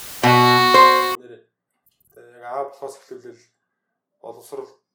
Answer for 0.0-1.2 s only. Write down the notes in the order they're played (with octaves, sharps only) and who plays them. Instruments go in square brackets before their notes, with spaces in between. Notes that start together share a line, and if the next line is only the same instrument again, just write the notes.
[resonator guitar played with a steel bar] B2 [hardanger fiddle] F#4
[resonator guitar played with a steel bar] C5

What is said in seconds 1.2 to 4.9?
нэрээ яг аа болохоос эхлэвэл боловсрал